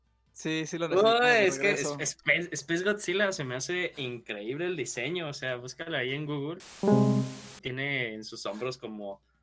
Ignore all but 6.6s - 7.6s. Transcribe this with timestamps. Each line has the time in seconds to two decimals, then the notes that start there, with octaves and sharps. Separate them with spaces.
6.83 G3
6.88 G#3
6.92 C3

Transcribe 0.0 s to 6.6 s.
Sí, sí lo Uy, necesitamos de es que Space, Space Godzilla se me hace increíble el diseño. O sea, búscala ahí en Google.